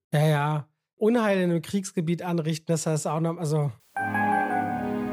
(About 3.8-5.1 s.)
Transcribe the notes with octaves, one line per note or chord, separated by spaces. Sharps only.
G#2 F3 G#3 B3 D4 G5
G#5
G5
F#5
C#2 B2 G#3 B3 D#4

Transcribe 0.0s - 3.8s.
Ja, ja. Unheil in einem Kriegsgebiet anrichten, das heißt auch noch, also.